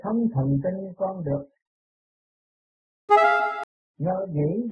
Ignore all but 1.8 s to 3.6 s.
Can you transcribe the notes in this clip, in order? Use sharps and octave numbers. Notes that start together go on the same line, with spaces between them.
G#4
E5
F5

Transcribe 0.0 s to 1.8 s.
thống thần kinh con được,